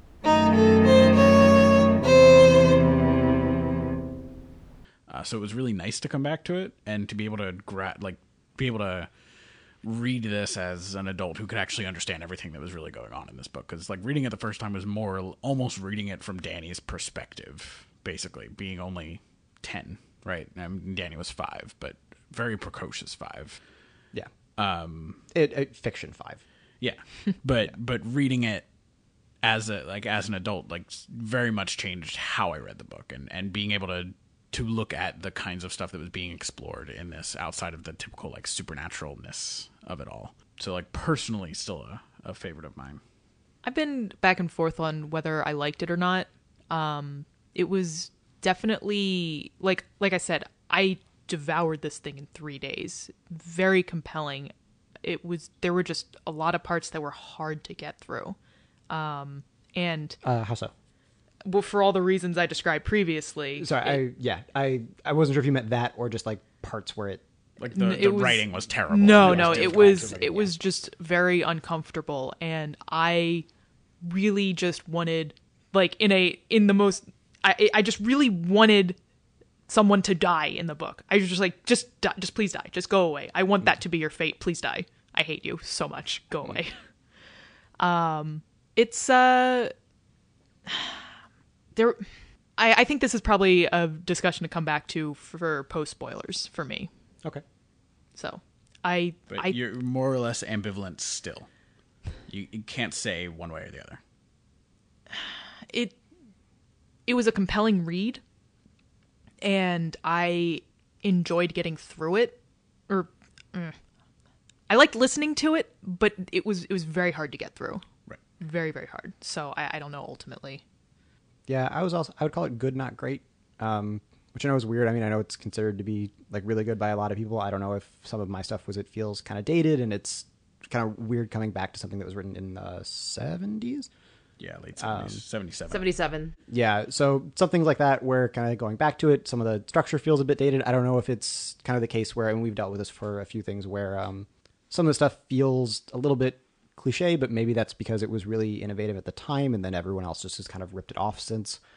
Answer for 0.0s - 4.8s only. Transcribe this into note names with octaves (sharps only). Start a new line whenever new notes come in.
F#2 D#3 A3 D#4
A4
C5
C#5
E2 C3 E3 C5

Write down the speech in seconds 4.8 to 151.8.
Uh, so it was really nice to come back to it and to be able to gra- like be able to read this as an adult who could actually understand everything that was really going on in this book. Because like reading it the first time was more almost reading it from Danny's perspective, basically being only ten, right? And Danny was five, but very precocious five. yeah, um, it, it fiction five. Yeah, but but reading it as a like as an adult like very much changed how I read the book and and being able to to look at the kinds of stuff that was being explored in this outside of the typical like supernaturalness of it all. So like personally, still a, a favorite of mine. I've been back and forth on whether I liked it or not. Um, it was definitely like like I said, I devoured this thing in three days. Very compelling. It was there were just a lot of parts that were hard to get through, um, and Uh, how so? well, for all the reasons I described previously. Sorry, it- I yeah, I I wasn't sure if you meant that or just like parts where it. Like the, N- the was- writing was terrible. No, It no, it was it was just very uncomfortable, and I really just wanted, like, in a in the most, I I just really wanted someone to die in the book. I was just like, just die, just please die, just go away. I want that to be your fate. Please die. I hate you so much. Go away. Um, it's uh, there. I, I think this is probably a discussion to come back to for post spoilers for me. Okay. So I But I you're more or less ambivalent still. You, you can't say one way or the other. it it was a compelling read and I enjoyed getting through it or mm, I liked listening to it, but it was it was very hard to get through. Right. Very very hard. So I, I don't know ultimately. Yeah, I was also I would call it good, not great. Um, which I know is weird. I mean, I know it's considered to be like really good by a lot of people. I don't know if some of my stuff was it feels kind of dated and it's kind of weird coming back to something that was written in the seventies. Yeah, late Um, 70s, 77. 77. Yeah, so something like that where kind of going back to it, some of the structure feels a bit dated. I don't know if it's kind of the case where, and we've dealt with this for a few things where um, some of the stuff feels a little bit cliche, but maybe that's because it was really innovative at the time, and then everyone else just has kind of ripped it off since.